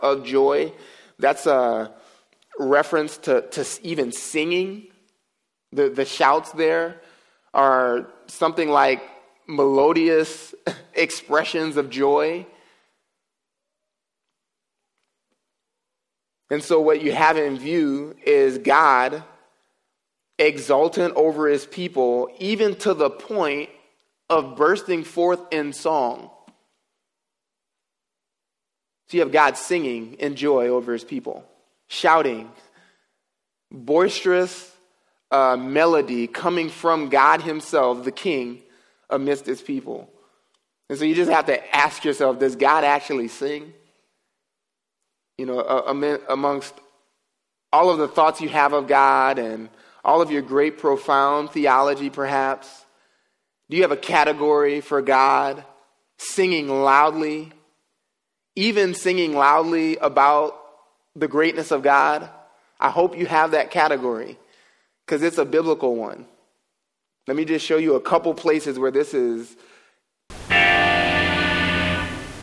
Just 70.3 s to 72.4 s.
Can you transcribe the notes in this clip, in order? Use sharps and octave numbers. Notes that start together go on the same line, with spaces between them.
F2 B3 D4 G4 A4 F5